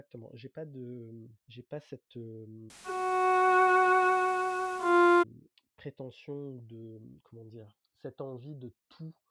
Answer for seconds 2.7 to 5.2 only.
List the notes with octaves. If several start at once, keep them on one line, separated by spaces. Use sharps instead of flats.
F#4
F4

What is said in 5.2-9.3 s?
prétention de, comment dire? Cette envie de tout